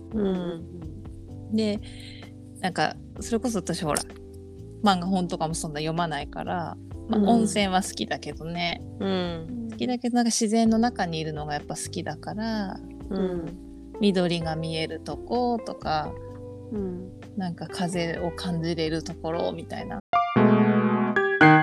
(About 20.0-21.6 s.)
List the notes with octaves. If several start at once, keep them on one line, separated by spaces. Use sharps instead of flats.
F5 D6
B2 G#3 A3
G4 G#6
D#3 F#6 G#6 C7